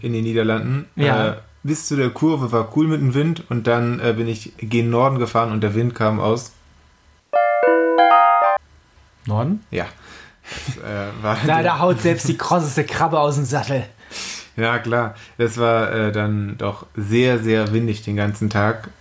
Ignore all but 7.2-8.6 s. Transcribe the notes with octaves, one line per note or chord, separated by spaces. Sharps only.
D5 F5
E4 B4
F5 G5 G#6
F5 A#5 D#6
D5 G5 C6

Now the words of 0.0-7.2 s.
in den Niederlanden. Ja. Äh, bis zu der Kurve war cool mit dem Wind und dann äh, bin ich gen Norden gefahren und der Wind kam aus.